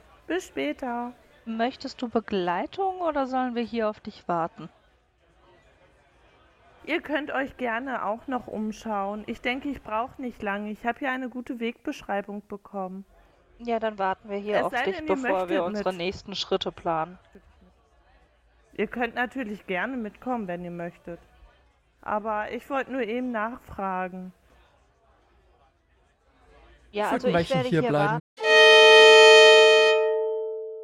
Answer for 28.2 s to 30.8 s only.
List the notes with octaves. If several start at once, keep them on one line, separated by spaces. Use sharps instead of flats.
A4 D#5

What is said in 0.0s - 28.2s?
Bis später. Möchtest du Begleitung oder sollen wir hier auf dich warten? Ihr könnt euch gerne auch noch umschauen. Ich denke, ich brauche nicht lange. Ich habe ja eine gute Wegbeschreibung bekommen. Ja, dann warten wir hier Es auf dich, denn, bevor wir unsere mit. nächsten Schritte planen. Ihr könnt natürlich gerne mitkommen, wenn ihr möchtet. Aber ich wollte nur eben nachfragen. Ja, Ich also ich werde hier hier bleiben.